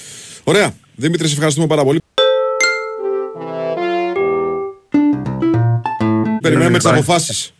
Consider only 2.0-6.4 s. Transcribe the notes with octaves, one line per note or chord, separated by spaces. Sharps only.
A4 C5
F6 C7
C4 G4
C3 E3
F#3 F4
E2 G#2 G4
D4
C2
C2
E4
A#2
A5
A2
A3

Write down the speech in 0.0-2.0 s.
Ωραία. Δημήτρη, σε ευχαριστούμε πάρα πολύ.